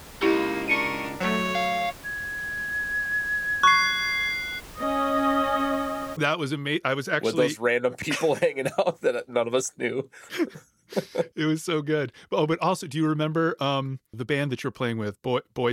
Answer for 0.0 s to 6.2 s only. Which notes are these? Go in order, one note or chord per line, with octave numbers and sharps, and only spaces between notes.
C#2 A#3 D#4 E4 G4
D4 A#4 C#6 C#7 D#7
F#3 A3 C#5
F5
G#6
C#6 F#6 C7
C#4 D#5